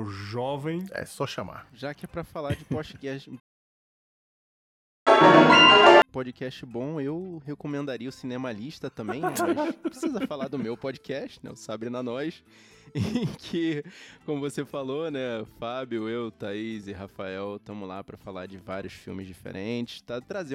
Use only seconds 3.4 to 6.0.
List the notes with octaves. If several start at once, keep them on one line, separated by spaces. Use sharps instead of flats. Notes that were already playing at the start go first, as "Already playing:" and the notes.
G4 A4 C#5 D#5 E5
D#3 F#3 A#3 C#5 D5
D#3 A3 B3
B5 C6 F6 B6 E7 F7
G#4 D#5 G5 C6
F4 G4 A4 D5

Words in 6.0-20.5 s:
podcast bom, eu recomendaria o Cinemalista também? Mas precisa falar do meu podcast, né? O Sabre na Nós, em que, como você falou, né? Fábio, eu, Thaís e Rafael estamos lá para falar de vários filmes diferentes, tá? Trazer